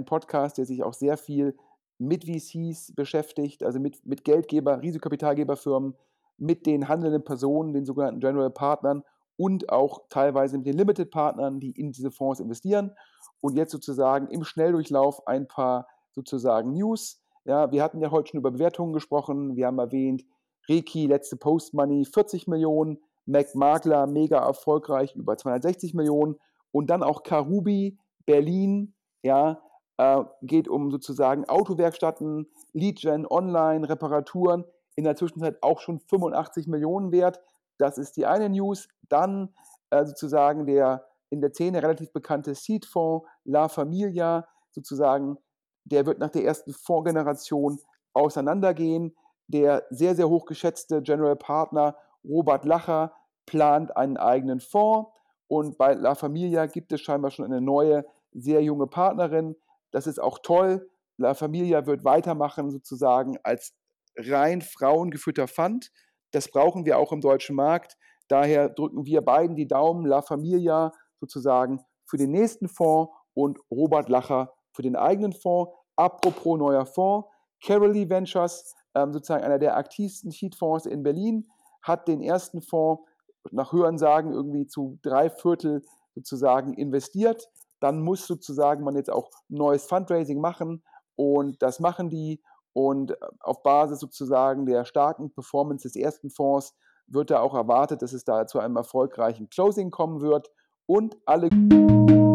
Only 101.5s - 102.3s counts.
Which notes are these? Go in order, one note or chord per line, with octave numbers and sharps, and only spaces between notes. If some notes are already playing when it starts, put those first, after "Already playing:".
G#3
D#4
A#2
D#4